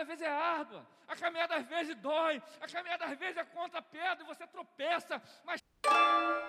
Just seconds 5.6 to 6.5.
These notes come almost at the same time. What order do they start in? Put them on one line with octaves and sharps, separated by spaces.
D5 G#5 E4 F5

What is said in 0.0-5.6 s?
às vezes é árdua, a caminhada às vezes dói, a caminhada às vezes é contra pedra e você tropeça, mas